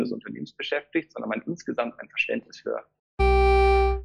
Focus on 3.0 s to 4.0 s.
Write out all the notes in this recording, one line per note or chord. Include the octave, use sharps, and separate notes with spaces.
B1 G4